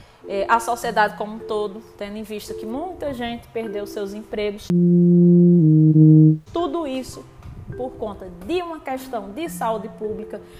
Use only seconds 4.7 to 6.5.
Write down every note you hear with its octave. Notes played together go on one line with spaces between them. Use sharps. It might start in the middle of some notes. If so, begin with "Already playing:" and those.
Already playing: F3
D#3
D#3